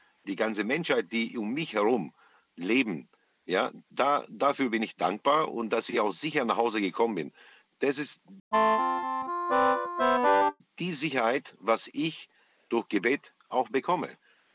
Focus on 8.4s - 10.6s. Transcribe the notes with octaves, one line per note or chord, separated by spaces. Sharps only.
A3 A5 C6
C4 F4
C4
F4
C4 B4 D5
F4
B3 C5 E5
D4 G4 B4 D5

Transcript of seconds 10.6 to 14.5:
die Sicherheit, was ich durch Gebet auch bekomme.